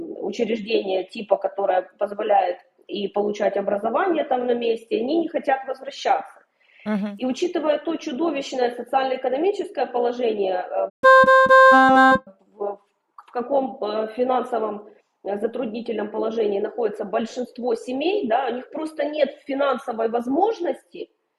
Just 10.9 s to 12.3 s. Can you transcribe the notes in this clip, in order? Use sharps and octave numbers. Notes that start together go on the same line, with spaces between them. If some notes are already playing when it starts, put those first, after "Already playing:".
C5
C5
C5
C4
C5